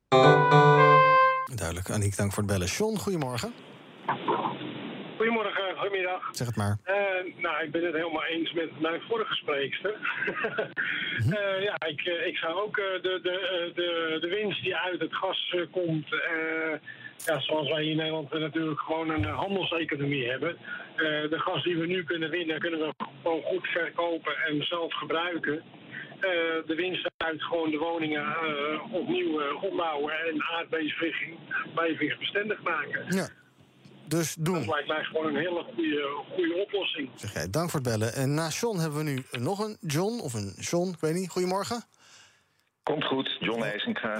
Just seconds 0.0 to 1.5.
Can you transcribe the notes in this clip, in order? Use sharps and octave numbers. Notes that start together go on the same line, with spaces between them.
C3
D3 B4
D3
C5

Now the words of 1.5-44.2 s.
Duidelijk. Aniek, dank voor het bellen. John, goedemorgen. Goedemorgen, goedemiddag. Zeg het maar. Uh, nou, ik ben het helemaal eens met mijn vorige spreekster. uh, ja, ik, eh, ik zou ook de, de, de, de winst die uit het gas komt... ja, zoals wij in Nederland natuurlijk gewoon een handelseconomie hebben. de gas die we nu kunnen winnen, kunnen we gewoon goed verkopen en zelf gebruiken. de winst uit gewoon de woningen opnieuw opbouwen en aardbevingsbestendig bestendig maken. Ja. Dus doen. Dat lijkt mij gewoon een hele goede, goede oplossing. Zeg jij, dank voor het bellen. En na John hebben we nu nog een John of een John, ik weet niet. Goedemorgen. Komt goed, John Eisenka.